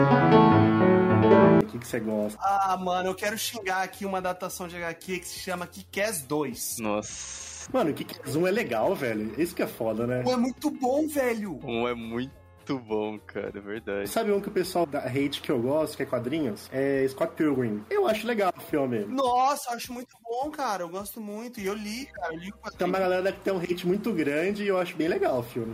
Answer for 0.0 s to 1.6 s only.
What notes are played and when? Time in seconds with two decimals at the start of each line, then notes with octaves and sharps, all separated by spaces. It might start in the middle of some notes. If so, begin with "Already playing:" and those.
Already playing: C#3 C#4
0.11 B3
0.21 E3
0.31 A3
0.51 A2
0.80 F#3
1.10 A2
1.22 A3
1.31 G3
1.41 E3